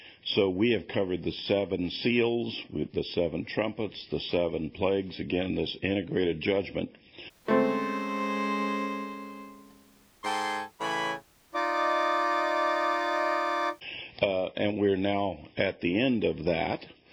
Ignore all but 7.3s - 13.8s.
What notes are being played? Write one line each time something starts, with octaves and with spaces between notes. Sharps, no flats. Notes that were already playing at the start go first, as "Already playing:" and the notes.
G#3 A3 C4 C#4 C5
G#2 A4 G5 G#5 C6
A2 C#3 E3 G#5 B5
D#4 F4 D5 D#5 D6